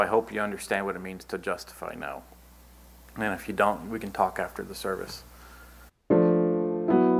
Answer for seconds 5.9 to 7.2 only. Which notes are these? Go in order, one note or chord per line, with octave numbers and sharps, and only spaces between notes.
F3 A3 D4
F#3 B3 E4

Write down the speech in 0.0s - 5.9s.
I hope you understand what it means to justify now. And if you don't, we can talk after the service.